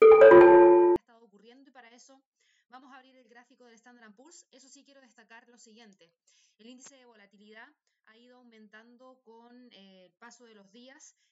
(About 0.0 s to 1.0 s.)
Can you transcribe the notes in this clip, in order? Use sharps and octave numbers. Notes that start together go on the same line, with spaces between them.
A4
G#5
C#5
F4
A5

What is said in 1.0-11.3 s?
ha estado ocurriendo y para eso vamos a abrir el gráfico del Standard Poor's. Eso sí quiero destacar lo siguiente. El índice de volatilidad ha ido aumentando con eh, el paso de los días,